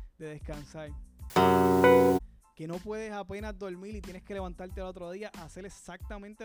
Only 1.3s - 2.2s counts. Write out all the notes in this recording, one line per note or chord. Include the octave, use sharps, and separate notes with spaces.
F#2 C3
B4 F#5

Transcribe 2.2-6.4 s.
que no puedes apenas dormir y tienes que levantarte el otro día a hacer exactamente